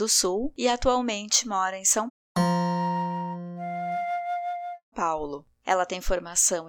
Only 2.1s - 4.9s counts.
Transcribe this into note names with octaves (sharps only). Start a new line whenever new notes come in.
F3 A#5
F5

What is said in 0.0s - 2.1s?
do Sul, e atualmente mora em São